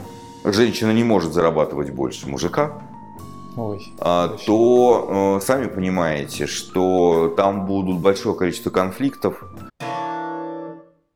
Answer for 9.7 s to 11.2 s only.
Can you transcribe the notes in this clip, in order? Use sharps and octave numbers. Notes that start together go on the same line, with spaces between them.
E3 A#3 D4 C#5